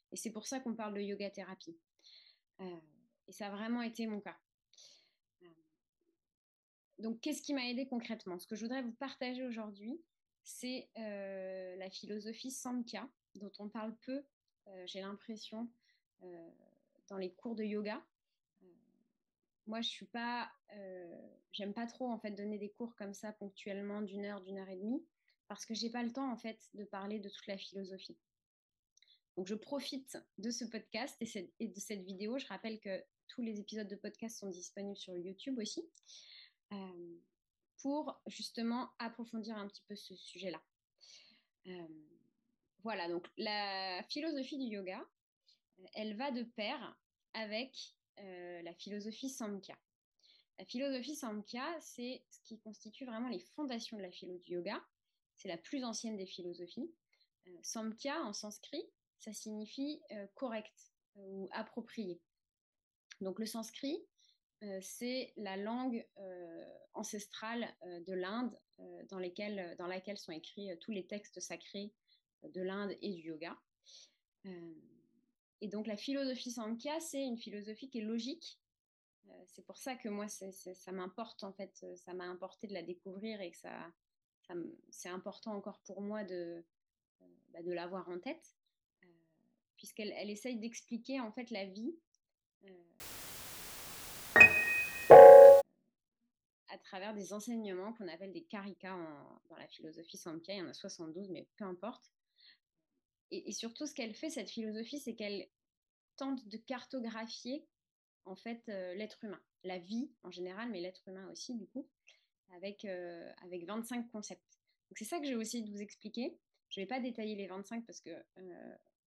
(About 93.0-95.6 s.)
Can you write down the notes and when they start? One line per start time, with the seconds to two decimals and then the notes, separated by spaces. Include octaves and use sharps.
94.36 A#6 D#7
95.10 A#4 C5 C#5 F#5 G#5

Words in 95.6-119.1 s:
à travers des enseignements qu'on appelle des karikas dans la philosophie Samkhya. Il y en a 72, mais peu importe. Et, surtout, ce qu'elle fait, cette philosophie, c'est qu'elle tente de cartographier en fait euh, l'être humain, la vie en général, mais l'être humain aussi, du coup, avec, euh, avec 25 concepts. Donc c'est ça que j'ai aussi de vous expliquer. Je ne vais pas détailler les 25 parce que, euh,